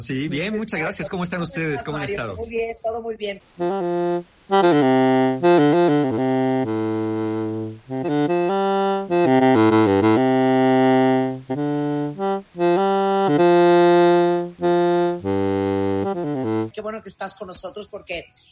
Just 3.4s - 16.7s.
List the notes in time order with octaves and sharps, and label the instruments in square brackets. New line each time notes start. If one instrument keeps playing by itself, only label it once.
[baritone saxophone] F3
G3
F3
G3
F3
D3
C3
F3
D3
F3
D3
C3
A2
C3
A2
C3
F3
D3
F3
G3
F3
C3
C3
A2
A2
G2
A2
C3
C3
D3
G3
F3
G3
D3
F3
F3
G2
G3
F3
D3
C3
A2